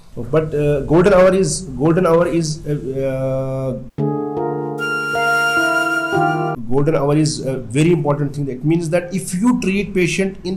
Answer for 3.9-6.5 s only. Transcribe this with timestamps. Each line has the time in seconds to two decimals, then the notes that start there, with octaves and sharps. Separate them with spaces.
3.98 D3 A3 G#4
4.37 F4 A#4
4.79 F6
5.14 A#4 F5
5.57 E4
6.13 D#3 F4 G4